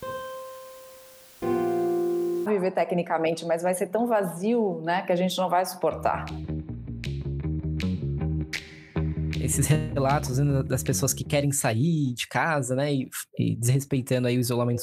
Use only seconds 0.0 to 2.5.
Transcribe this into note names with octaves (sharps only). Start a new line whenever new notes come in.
C5
A#2 F3 B3 F4 G4